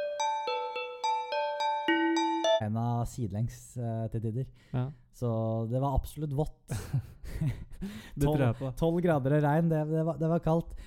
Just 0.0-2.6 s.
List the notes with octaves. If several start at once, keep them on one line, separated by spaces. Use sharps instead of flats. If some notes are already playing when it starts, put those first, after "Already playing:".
Already playing: D5
A5
B4
B4
A5
D5
A5
E4
A5
E5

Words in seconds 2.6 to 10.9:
regna sidelengs eh, til tider. Ja, Så det var absolutt vått. Tolv- tror jeg på. 12 grader og regn, det, det, var, det var kaldt.